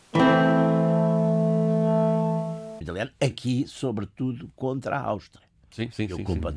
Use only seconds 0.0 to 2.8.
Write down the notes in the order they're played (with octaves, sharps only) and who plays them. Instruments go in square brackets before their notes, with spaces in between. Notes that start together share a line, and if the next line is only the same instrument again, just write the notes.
[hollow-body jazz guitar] E3 C4 [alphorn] A3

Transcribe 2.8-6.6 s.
italiano, aqui, sobretudo, contra a Áustria. Sim, sim, que sim, ocupa sim.